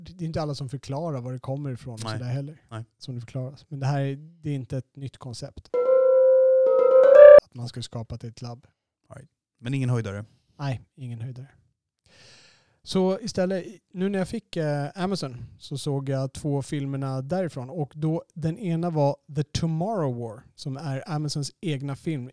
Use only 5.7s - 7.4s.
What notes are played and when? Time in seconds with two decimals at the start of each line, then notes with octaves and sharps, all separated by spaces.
5.74 B4
5.85 C5
6.66 A#4
6.79 B4
6.91 C5
7.04 C#5
7.15 D5